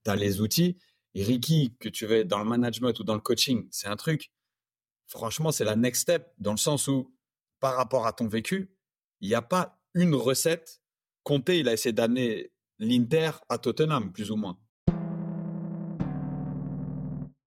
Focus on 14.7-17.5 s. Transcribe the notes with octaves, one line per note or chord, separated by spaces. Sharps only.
E3 G3 G#3
E1 D3 F#3 C4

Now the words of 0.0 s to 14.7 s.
Tu as les outils. Et Ricky, que tu veux dans le management ou dans le coaching, c'est un truc. Franchement, c'est la next step dans le sens où, par rapport à ton vécu, il n'y a pas une recette. Conte, il a essayé d'amener l'Inter à Tottenham, plus ou moins.